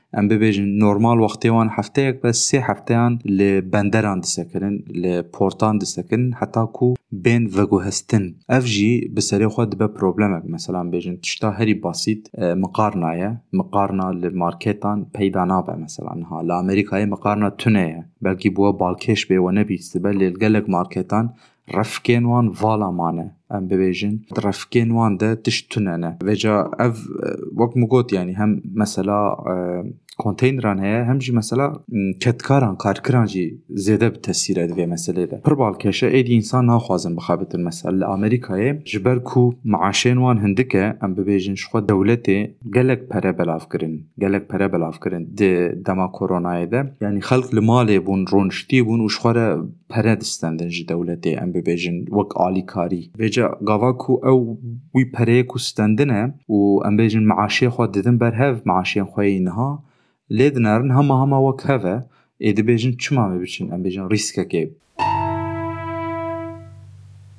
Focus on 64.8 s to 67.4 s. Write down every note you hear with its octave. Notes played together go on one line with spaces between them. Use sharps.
G2 A#2 D3 E4 A5 A#5